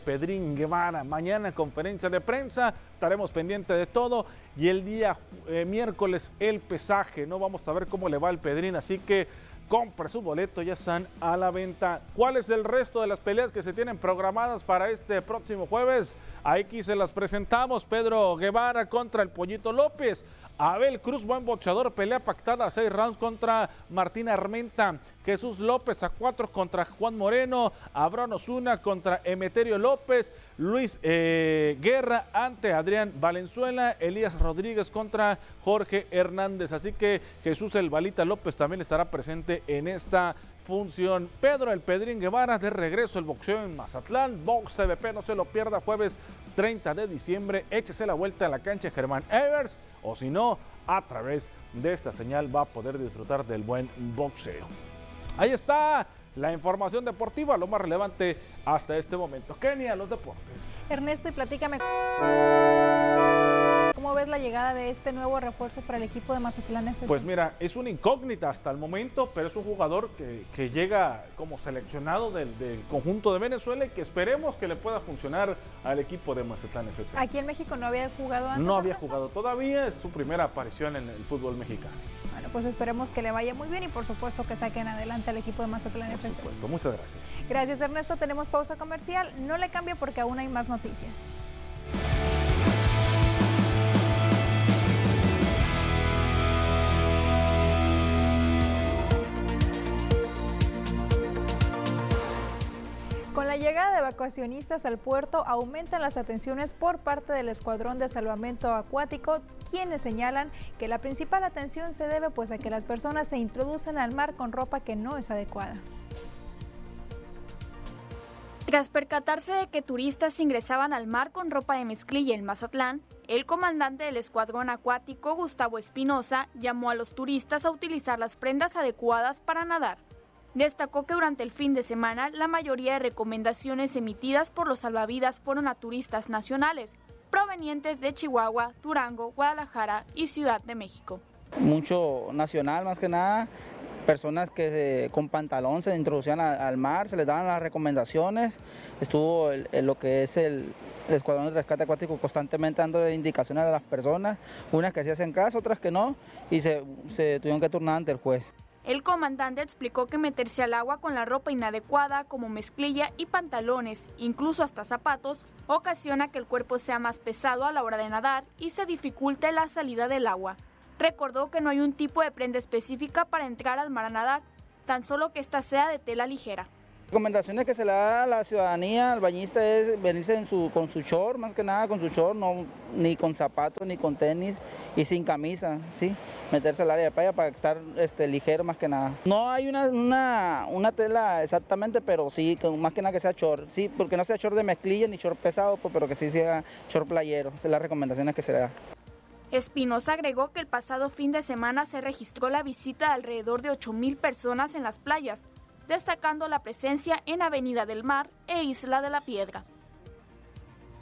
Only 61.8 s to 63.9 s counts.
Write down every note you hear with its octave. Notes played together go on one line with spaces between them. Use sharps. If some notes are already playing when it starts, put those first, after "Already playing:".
Already playing: F#4 B4 F#5
D3 E4 A4 F#5
E4 B4 D5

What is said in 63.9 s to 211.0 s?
cómo ves la llegada de este nuevo refuerzo para el equipo de Mazatlán FC. Pues mira, es una incógnita hasta el momento, pero es un jugador que, llega como seleccionado del, conjunto de Venezuela y que esperemos que le pueda funcionar al equipo de Mazatlán FC. Aquí en México no había jugado antes. No había jugado todavía, es su primera aparición en el fútbol mexicano. Pues esperemos que le vaya muy bien y por supuesto que saquen adelante al equipo de Mazatlán por FC. Supuesto. Muchas gracias. Gracias Ernesto, tenemos pausa comercial. No le cambie porque aún hay más noticias. Evacuacionistas al puerto aumentan las atenciones por parte del Escuadrón de Salvamento Acuático, quienes señalan que la principal atención se debe pues a que las personas se introducen al mar con ropa que no es adecuada. Tras percatarse de que turistas ingresaban al mar con ropa de mezclilla en Mazatlán, el comandante del escuadrón acuático, Gustavo Espinosa, llamó a los turistas a utilizar las prendas adecuadas para nadar. Destacó que durante el fin de semana la mayoría de recomendaciones emitidas por los salvavidas fueron a turistas nacionales, provenientes de Chihuahua, Durango, Guadalajara y Ciudad de México. Mucho nacional más que nada, personas que con pantalón se introducían al mar, se les daban las recomendaciones, estuvo lo que es el, Escuadrón de Rescate Acuático constantemente dando indicaciones a las personas, unas que se hacen caso, otras que no, y se, se tuvieron que turnar ante el juez. El comandante explicó que meterse al agua con la ropa inadecuada como mezclilla y pantalones, incluso hasta zapatos, ocasiona que el cuerpo sea más pesado a la hora de nadar y se dificulte la salida del agua. Recordó que no hay un tipo de prenda específica para entrar al mar a nadar, tan solo que ésta sea de tela ligera. Recomendaciones que se le da a la ciudadanía, al bañista, es venirse con su short, más que nada con su short, no, ni con zapatos, ni con tenis y sin camisa, ¿sí? Meterse al área de playa para estar este, ligero más que nada. No hay una, tela exactamente, pero sí, más que nada que sea short, sí, porque no sea short de mezclilla ni short pesado, pues, pero que sí sea short playero, son las recomendaciones que se le da. Espinosa agregó que el pasado fin de semana se registró la visita de alrededor de 8.000 personas en las playas, destacando la presencia en Avenida del Mar e Isla de la Piedra.